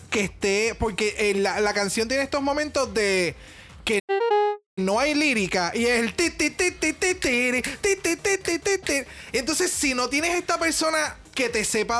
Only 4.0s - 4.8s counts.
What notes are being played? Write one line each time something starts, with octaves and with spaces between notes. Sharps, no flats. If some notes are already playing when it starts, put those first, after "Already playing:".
G4
A#4
G#4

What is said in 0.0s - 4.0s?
que esté. Porque eh, la, la canción tiene estos momentos de. Que